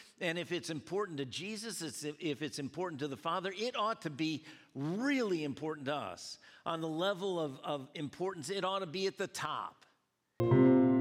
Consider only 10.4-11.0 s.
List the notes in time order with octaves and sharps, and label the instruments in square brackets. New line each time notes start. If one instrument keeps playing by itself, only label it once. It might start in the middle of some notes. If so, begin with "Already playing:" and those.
Already playing: [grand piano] A#2 [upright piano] C5
[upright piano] C3